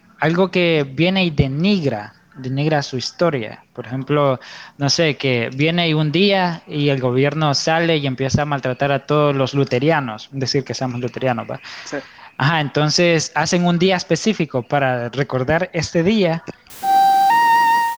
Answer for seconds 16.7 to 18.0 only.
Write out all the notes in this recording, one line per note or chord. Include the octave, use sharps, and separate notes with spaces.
G5
A#5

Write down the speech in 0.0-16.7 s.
algo que viene y denigra denigra su historia. Por ejemplo, no sé, que viene un día y el gobierno sale y empieza a maltratar a todos los luterianos, decir que somos luterianos, ¿va? Ajá, entonces hacen un día específico para recordar este día,